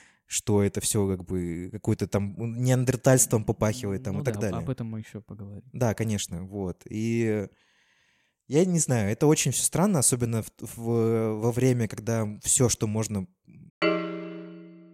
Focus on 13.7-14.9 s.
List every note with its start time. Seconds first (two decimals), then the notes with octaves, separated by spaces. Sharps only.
13.82 F3 E4 G4 G#4 D#5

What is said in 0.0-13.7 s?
что это все как бы какое-то там неандертальством попахивает там Ну и так да, далее. Об этом мы еще поговорим. Да, конечно, вот. И я не знаю, это очень все странно, особенно в- в- во время, когда все, что можно,